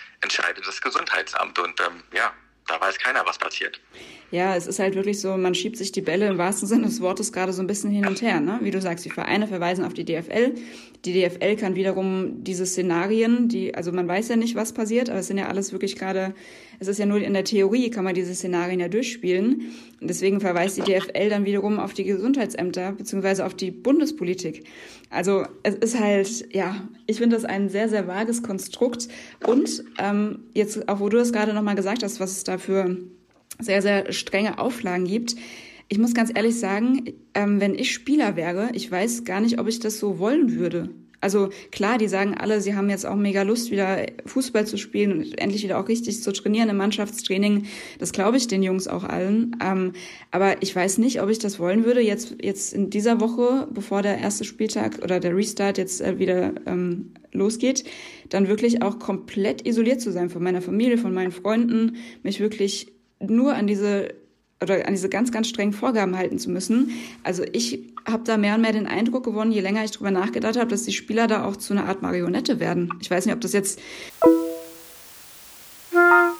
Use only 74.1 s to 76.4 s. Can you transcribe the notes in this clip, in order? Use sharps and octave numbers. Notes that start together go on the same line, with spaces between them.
E4 B4 E5
F4
A#5 D#6